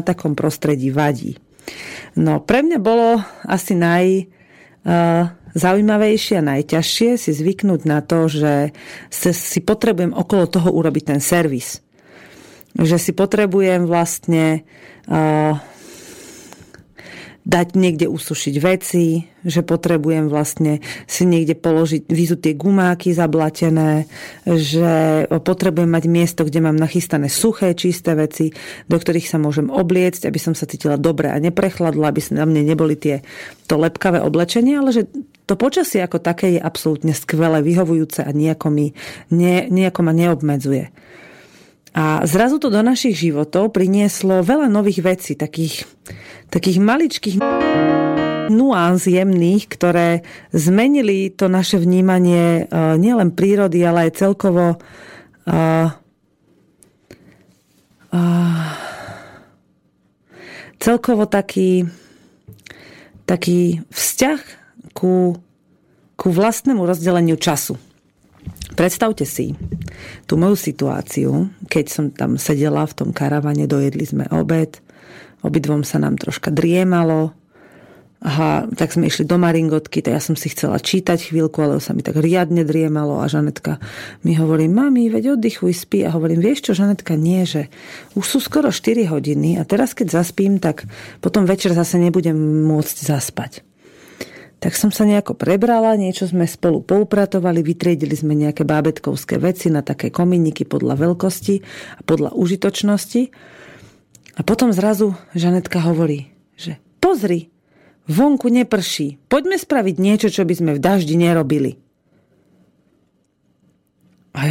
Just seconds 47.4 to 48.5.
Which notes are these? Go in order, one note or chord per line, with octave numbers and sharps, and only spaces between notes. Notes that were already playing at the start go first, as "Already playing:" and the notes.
Already playing: A#3 C#4
F4
D#4
D#3
C#4
A#3 D#4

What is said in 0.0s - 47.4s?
takom prostredí vadí. No pre mňa bolo asi naj, uh, zaujímavejšie a najťažšie si zvyknúť na to, že si potrebujem okolo toho urobiť ten servis. Že si potrebujem vlastne uh, dať niekde usušiť veci, že potrebujem vlastne si niekde položiť, vyzú tie gumáky zablatené, že potrebujem mať miesto, kde mám nachystané suché, čisté veci, do ktorých sa môžem obliecť, aby som sa cítila dobre a neprechladla, aby na mne neboli tie to lepkavé oblečenie, ale že to počasie ako také je absolútne skvelé, vyhovujúce a nejako, mi, ne, nejako ma neobmedzuje. A zrazu to do našich životov prinieslo veľa nových vecí, takých, takých maličkých